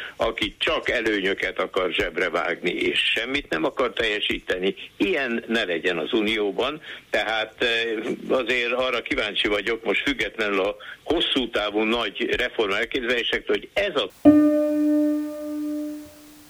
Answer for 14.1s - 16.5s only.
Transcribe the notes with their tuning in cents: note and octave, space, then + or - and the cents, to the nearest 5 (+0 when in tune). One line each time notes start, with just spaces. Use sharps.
D4 +35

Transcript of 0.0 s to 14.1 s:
aki csak előnyöket akar zsebre vágni, és semmit nem akar teljesíteni, ilyen ne legyen az Unióban, tehát eh, azért arra kíváncsi vagyok, most függetlenül a hosszú távú nagy reform elképzelésektől, hogy ez a